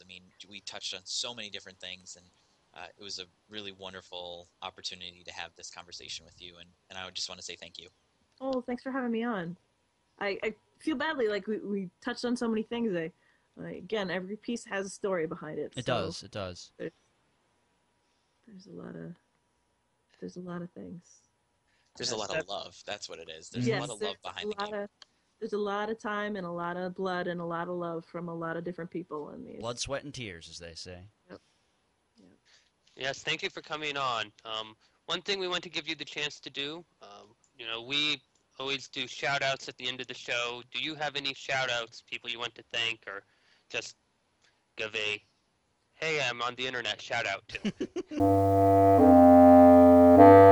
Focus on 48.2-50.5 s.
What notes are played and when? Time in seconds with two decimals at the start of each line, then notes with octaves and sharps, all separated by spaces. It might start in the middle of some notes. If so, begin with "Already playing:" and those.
Already playing: G2
48.99 F2
50.17 G2